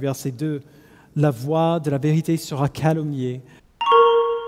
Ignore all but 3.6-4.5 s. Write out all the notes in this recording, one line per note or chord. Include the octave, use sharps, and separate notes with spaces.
A#5
C#6
A#4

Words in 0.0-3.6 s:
verset 2, la voix de la vérité sera calomniée